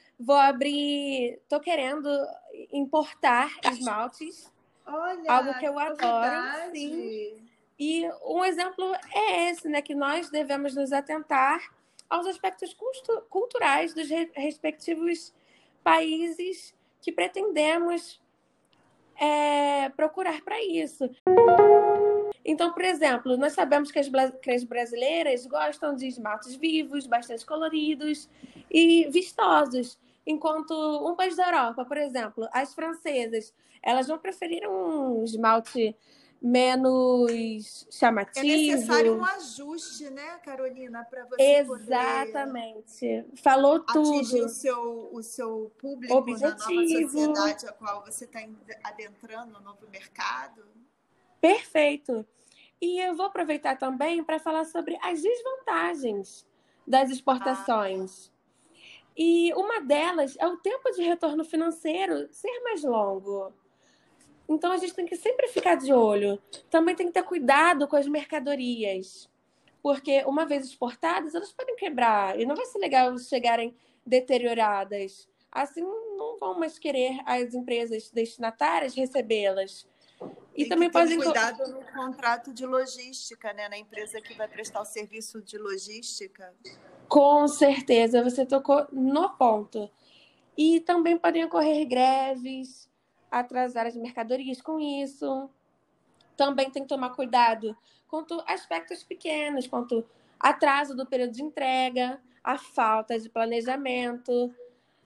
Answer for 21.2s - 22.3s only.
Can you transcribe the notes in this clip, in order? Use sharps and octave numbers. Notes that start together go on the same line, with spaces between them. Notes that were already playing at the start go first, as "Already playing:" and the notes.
F#4
A#4
F5
G#4